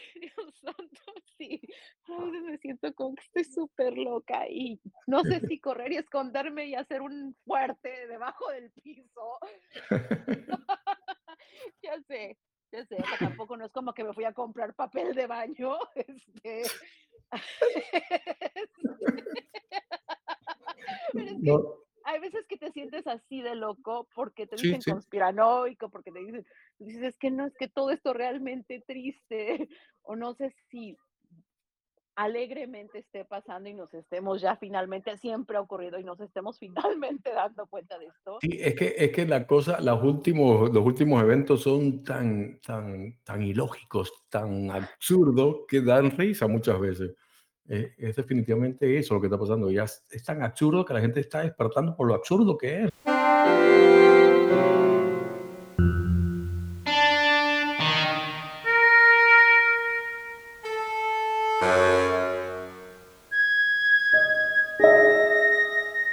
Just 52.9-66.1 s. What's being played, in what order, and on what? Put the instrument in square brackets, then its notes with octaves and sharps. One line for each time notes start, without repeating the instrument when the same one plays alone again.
[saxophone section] C4 D4
F3 G3 B3 C4 F4 G4
A2 C3 F3 F#3
[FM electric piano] F2
[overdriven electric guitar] D4
D#3
[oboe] A#4
[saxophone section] A4
F#2
[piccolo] G#6
[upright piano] D#5
[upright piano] G#4 E5 [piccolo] A#6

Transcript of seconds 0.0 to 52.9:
Dios santo, sí. Me siento como que estoy súper loca y no sé si correr y esconderme y hacer un fuerte debajo del piso. ya sé, ya sé, tampoco no es como que me fui a comprar papel de baño. Este. Hay veces que te sientes así de loco porque te dicen conspiranoico, porque te dicen, dices, es que no, es que todo esto realmente triste, o no sé si alegremente esté pasando y nos estemos ya finalmente, siempre ha ocurrido y nos estemos finalmente dando cuenta de esto. Sí, es que, es que la cosa, los últimos, los últimos eventos son tan, tan, tan ilógicos, tan absurdos que dan risa muchas veces. es definitivamente eso lo que está pasando. Ya es, es, tan absurdo que la gente está despertando por lo absurdo que es